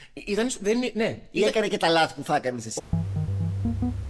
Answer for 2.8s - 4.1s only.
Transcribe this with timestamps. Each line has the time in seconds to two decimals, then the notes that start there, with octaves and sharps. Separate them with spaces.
2.93 G2 E3
3.16 D#3
3.28 G2
3.40 E3
3.65 C#2 A#3
3.82 B3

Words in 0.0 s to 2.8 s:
Ήταν. Δεν, είναι- ναι. Ή Ήταν- έκανε και τα λάθη που θα έκανες εσύ.